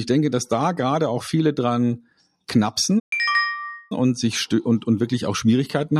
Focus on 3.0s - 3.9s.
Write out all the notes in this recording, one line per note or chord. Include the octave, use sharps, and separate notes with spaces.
D7
A#6
D6
A#6